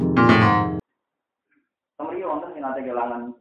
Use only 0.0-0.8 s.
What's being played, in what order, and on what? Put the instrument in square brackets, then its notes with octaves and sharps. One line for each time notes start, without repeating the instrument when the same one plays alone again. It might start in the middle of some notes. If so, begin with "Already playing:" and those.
Already playing: [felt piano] F2 C3 D#3 G#3
[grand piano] A#2
A2
G#2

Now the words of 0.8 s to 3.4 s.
Temri wonten sing nate kelangan